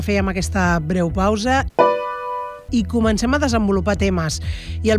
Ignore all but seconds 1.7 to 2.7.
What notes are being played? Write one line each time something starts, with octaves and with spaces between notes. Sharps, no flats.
B4 D5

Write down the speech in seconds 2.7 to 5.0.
i comencem a desenvolupar temes. I el